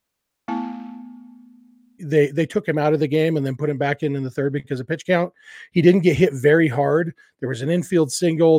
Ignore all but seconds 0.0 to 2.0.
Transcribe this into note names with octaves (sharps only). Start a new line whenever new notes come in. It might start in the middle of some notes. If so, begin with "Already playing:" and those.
A3 B3 E4 A5